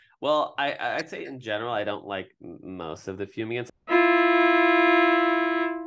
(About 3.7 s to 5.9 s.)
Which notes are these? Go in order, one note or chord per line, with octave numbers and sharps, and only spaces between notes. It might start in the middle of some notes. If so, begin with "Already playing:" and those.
E4 F4